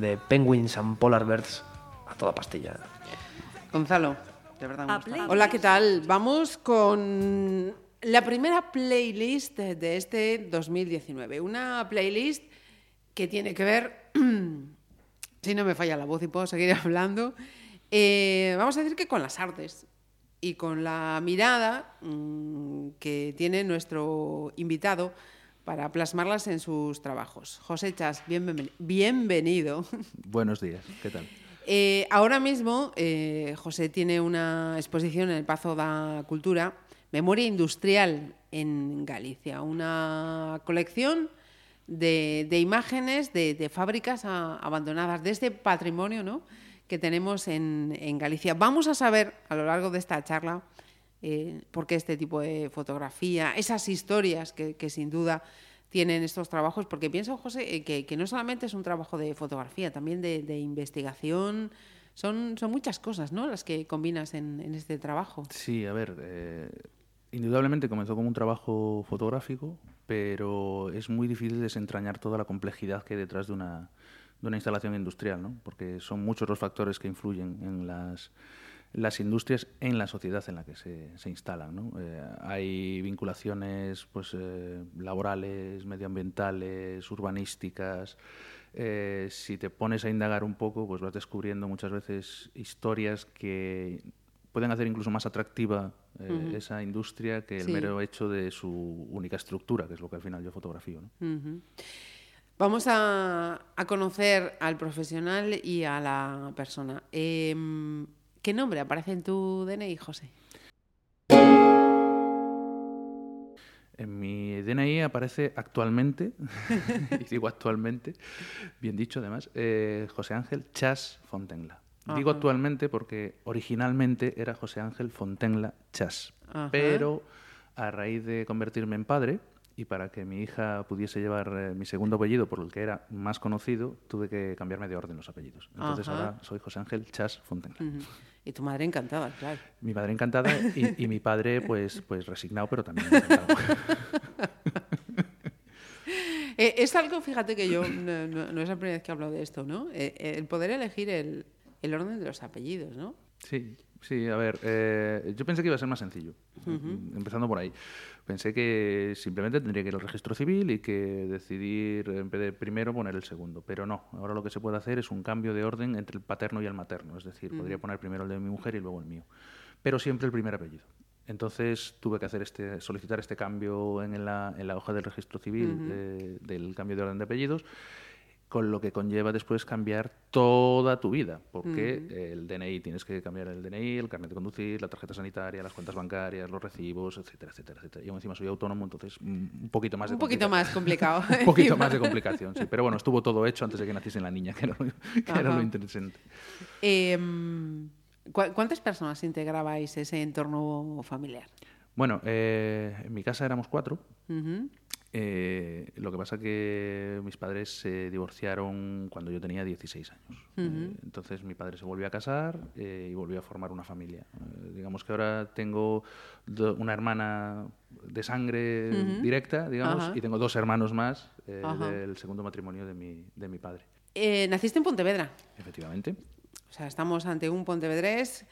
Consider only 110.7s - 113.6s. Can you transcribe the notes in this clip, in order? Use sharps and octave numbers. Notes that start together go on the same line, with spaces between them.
A#3 C#4 G#4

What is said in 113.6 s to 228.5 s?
En mi DNI aparece actualmente, y digo actualmente, bien dicho además, eh, José Ángel Chas Fontenla. Digo actualmente porque originalmente era José Ángel Fontenla Chas, Ajá. pero a raíz de convertirme en padre y para que mi hija pudiese llevar eh, mi segundo apellido por el que era más conocido, tuve que cambiarme de orden los apellidos. Entonces Ajá. ahora soy José Ángel Chas Fontenla. Y tu madre encantada, claro. Mi madre encantada y, y mi padre pues, pues resignado, pero también encantado. Eh, es algo, fíjate que yo no, no- no es la primera vez que hablo de esto, ¿no? Eh, el poder elegir el, el orden de los apellidos, ¿no? Sí, sí, a ver, eh, yo pensé que iba a ser más sencillo, empezando por ahí. Pensé que simplemente tendría que ir al registro civil y que decidir en vez de primero poner el segundo, pero no, ahora lo que se puede hacer es un cambio de orden entre el paterno y el materno, es decir, podría poner primero el de mi mujer y luego el mío, pero siempre el primer apellido. Entonces tuve que hacer este, solicitar este cambio en la, en la hoja del registro civil de- del cambio de orden de apellidos con lo que conlleva después cambiar toda tu vida, porque el DNI tienes que cambiar el DNI, el carnet de conducir, la tarjeta sanitaria, las cuentas bancarias, los recibos, etcétera, etcétera, etcétera. Y aún encima soy autónomo, entonces mm, un poquito más de Un poquito más complicado. un poquito más de complicación, sí. Pero bueno, estuvo todo hecho antes de que naciese la niña, que era lo, que era Ajá. lo interesante. Em, ¿cu- ¿Cuántas personas integrabais ese entorno familiar? Bueno, eh, en mi casa éramos cuatro. Eh, lo que pasa que mis padres se divorciaron cuando yo tenía 16 años. Eh, entonces mi padre se volvió a casar eh, y volvió a formar una familia. Digamos que ahora tengo una hermana de sangre directa, digamos, y tengo dos hermanos más del segundo matrimonio de mi, de mi padre. Naciste en Pontevedra. Efectivamente. O sea, estamos ante un pontevedrés.